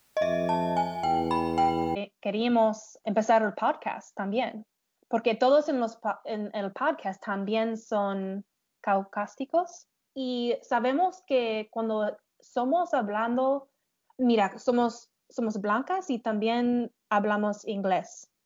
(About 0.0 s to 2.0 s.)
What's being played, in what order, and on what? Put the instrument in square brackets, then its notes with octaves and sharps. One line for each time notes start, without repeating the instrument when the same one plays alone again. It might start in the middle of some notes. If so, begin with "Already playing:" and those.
[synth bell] D#5
[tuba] F2 [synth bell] E5
[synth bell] A5
G#5
[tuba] E2 [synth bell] G5
[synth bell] B5
G5